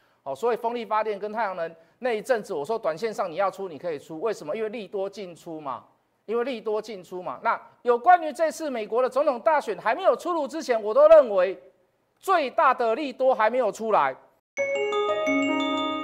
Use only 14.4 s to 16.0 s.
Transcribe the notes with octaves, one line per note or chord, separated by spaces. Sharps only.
C#5 C#7
G#4 F7
G#4 D#6
D#5 D#6
C#4 C#7
F7
D#4
D#6
D#4
D#6